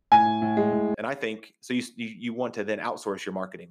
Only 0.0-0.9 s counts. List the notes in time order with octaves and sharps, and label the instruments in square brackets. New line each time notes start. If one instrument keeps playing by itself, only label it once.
[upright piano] A2 [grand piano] G#5
[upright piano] A2
A2
G#3
A2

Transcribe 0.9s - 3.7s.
And i think so you, you want to then outsource your marketing.